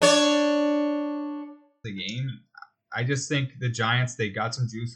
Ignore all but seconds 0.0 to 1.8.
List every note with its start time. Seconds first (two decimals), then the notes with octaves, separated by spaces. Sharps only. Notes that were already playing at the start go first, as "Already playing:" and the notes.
0.02 D4 C#5